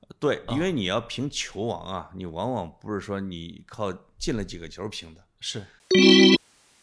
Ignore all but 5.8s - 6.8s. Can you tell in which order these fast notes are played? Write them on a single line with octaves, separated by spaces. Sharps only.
F#4 G3 C4 E4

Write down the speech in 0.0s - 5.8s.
对，因为你要评球王啊，你往往不是说你靠进了几个球评的，是